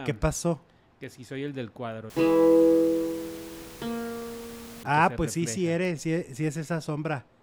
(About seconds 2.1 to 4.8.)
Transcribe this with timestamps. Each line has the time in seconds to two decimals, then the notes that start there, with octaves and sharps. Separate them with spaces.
2.16 E3 G#3 E4
3.82 A#3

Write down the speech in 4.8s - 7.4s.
ah, pues sí, sí eres, sí, sí es esa sombra.